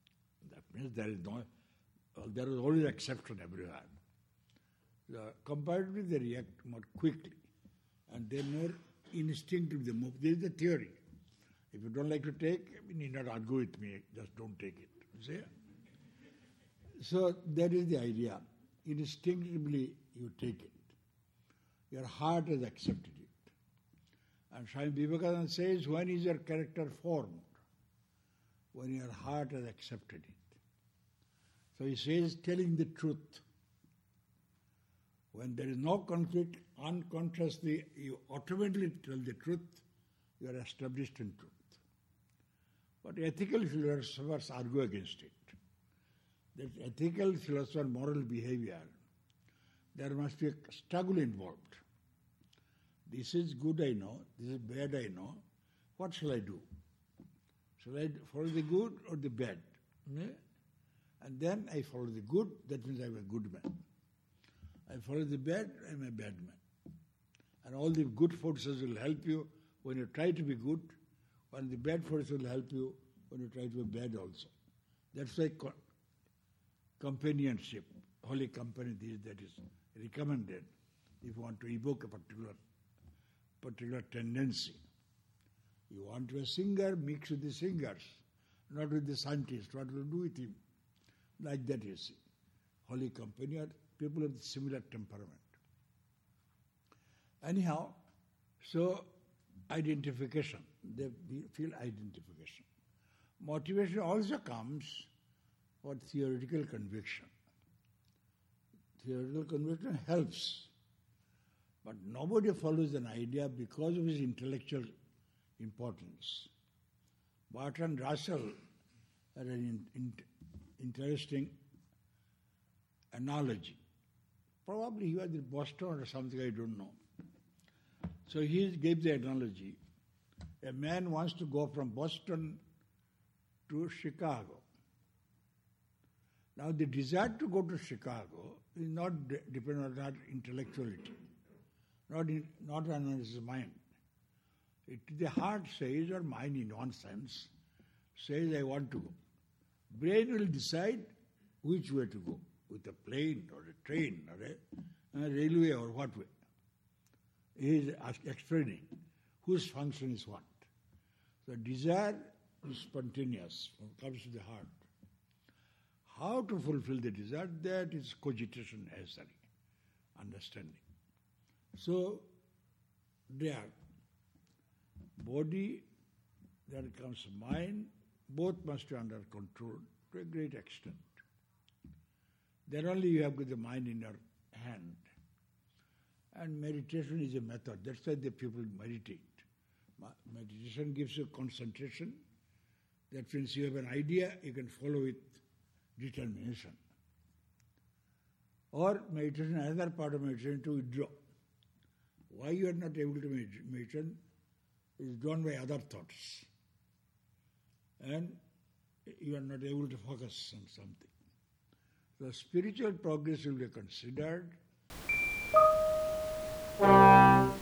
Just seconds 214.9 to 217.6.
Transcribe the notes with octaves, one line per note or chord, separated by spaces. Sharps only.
D7
D#5 D#6
C2 G3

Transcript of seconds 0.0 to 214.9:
that means there is no, well, there is always exception everywhere. The, comparatively they react more quickly and they're more instinctive. There is a theory. If you don't like to take, you need not argue with me, just don't take it. See? So that is the idea. Instinctively you take it. Your heart has accepted it. And Swami Vivekananda says, when is your character formed? When your heart has accepted it. So he says, telling the truth. When there is no conflict, unconsciously you automatically tell the truth, you are established in truth. But ethical philosophers argue against it. That ethical philosopher moral behavior, there must be a struggle involved. This is good, I know. This is bad, I know. What shall I do? Shall I follow the good or the bad? Hmm? And then I follow the good, that means I'm a good man. I follow the bad, I'm a bad man. And all the good forces will help you when you try to be good, while the bad forces will help you when you try to be bad also. That's why co- companionship, holy company, that is recommended if you want to evoke a particular particular tendency. You want to be a singer, mix with the singers, not with the scientist. What will do with him? Like that, you see. Holy are people of similar temperament. Anyhow, so identification. They feel identification. Motivation also comes for theoretical conviction. Theoretical conviction helps, but nobody follows an idea because of its intellectual importance. Bertrand Russell had an in, in, interesting analogy. Probably he was in Boston or something, I don't know. So he gave the analogy. A man wants to go from Boston to Chicago. Now the desire to go to Chicago is not de- dependent on that intellectuality, not, in, not on his mind. It, the heart says, or mind in one sense, says, I want to go. Brain will decide which way to go, with a plane or a train or a, a railway or what way. He is explaining whose function is what. The desire is spontaneous, comes to the heart. How to fulfill the desire, that is cogitation necessary, understanding. So, there, body, there comes mind, both must be under control to a great extent. Then only you have the mind in your hand. And meditation is a method. That's why the people meditate. Meditation gives you concentration. That means you have an idea, you can follow it determination. Or meditation, another part of meditation to withdraw. Why you are not able to meditate is drawn by other thoughts. And you are not able to focus on something. The spiritual progress will be considered